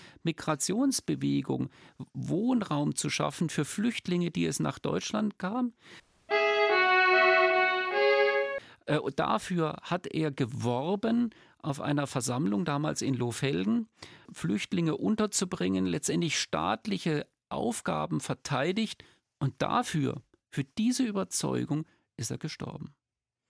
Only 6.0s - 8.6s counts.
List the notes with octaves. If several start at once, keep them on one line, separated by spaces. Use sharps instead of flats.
G#4 E5
F#4 F#5
E5
F#4 F#5
G#4 C#5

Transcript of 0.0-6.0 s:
Migrationsbewegung Wohnraum zu schaffen für Flüchtlinge, die es nach Deutschland kam.